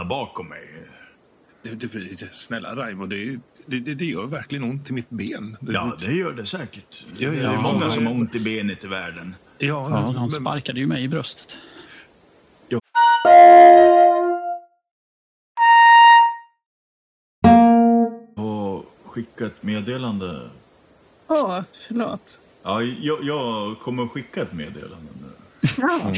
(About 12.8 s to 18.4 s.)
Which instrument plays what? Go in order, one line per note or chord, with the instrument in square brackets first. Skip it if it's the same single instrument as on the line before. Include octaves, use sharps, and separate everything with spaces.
[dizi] A#5 [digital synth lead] F#6
[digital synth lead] F4 [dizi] D#5 [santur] F5
[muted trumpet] A#5
[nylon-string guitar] A#3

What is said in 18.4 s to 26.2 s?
har skickat meddelande. Ja, förlåt. Ja, jag, jag kommer att skicka ett meddelande nu. Ja,